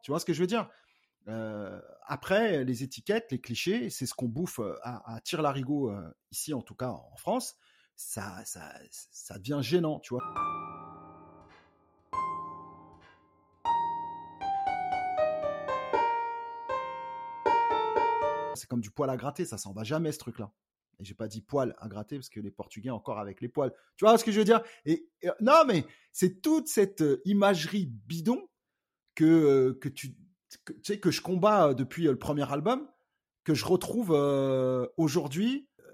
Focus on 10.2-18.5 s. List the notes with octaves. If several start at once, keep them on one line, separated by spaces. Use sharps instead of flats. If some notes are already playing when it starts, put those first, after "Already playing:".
Already playing: D#6
D6
C6
A#5
G5
F#5
F#5
D#5
D5
C5
A#4
C5
A#4
A4
A#4
D5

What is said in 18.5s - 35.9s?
C'est comme du poil à gratter, ça s'en va jamais ce truc-là. Et j'ai pas dit poil à gratter parce que les Portugais encore avec les poils. Tu vois ce que je veux dire? Et, non, mais c'est toute cette euh, imagerie bidon que euh, que tu, sais que je combats depuis le premier album, que je retrouve euh, aujourd'hui